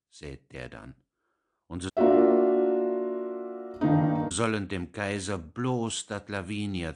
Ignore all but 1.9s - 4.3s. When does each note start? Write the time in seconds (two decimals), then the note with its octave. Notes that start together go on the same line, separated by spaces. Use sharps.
1.97 A#3 D4 F4 F#4 E5
3.81 G2 D#3 A#3 D#4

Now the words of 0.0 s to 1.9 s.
seht der dann, und sie